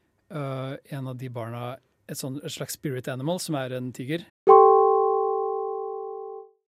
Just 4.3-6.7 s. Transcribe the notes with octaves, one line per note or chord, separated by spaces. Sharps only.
G4 A4 G5 C6 C#6